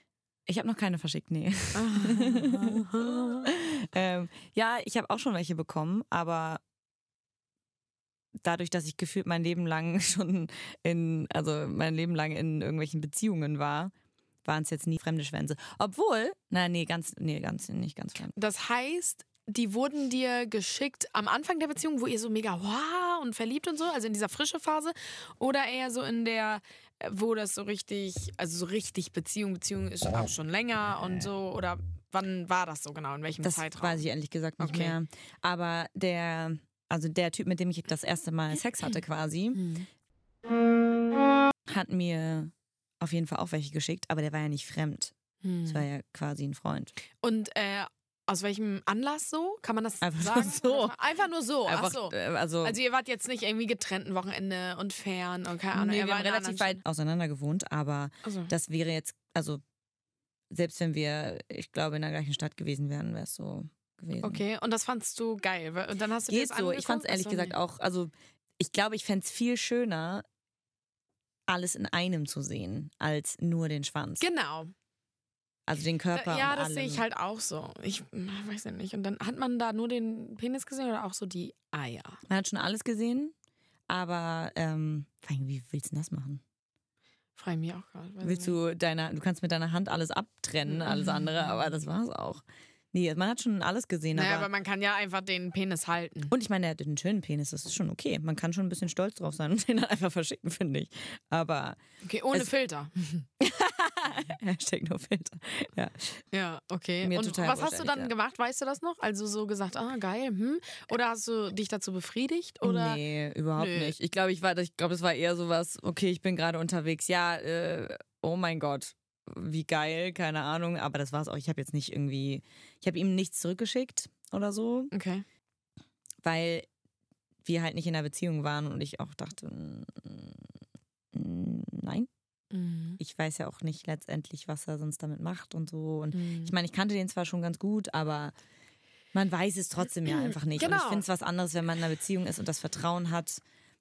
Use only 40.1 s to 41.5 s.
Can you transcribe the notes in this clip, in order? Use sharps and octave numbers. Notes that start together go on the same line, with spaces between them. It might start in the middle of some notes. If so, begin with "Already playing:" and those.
A#3
C#4